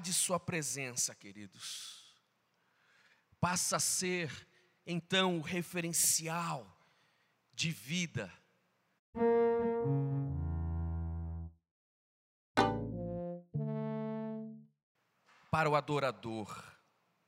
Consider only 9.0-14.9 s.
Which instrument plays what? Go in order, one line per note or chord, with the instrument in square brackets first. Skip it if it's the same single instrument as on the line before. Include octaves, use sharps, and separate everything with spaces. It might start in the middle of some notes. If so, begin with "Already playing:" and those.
[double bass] A#3
C#3
E2
[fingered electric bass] A1 A#3 [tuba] C#3 [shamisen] D4 G4 B4
[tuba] F3
[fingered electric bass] D3 [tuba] A3